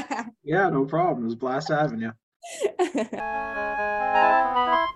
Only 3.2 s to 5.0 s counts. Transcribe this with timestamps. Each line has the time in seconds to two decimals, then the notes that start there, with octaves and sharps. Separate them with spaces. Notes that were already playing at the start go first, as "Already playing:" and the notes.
Already playing: A3 G#5
3.33 C#4
3.54 G#3
3.77 G#3
3.99 C4
4.14 A#5
4.21 E4 A5
4.44 B3
4.55 B5
4.66 E4
4.72 C6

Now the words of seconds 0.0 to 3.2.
yeah, no problem. It was blast having you.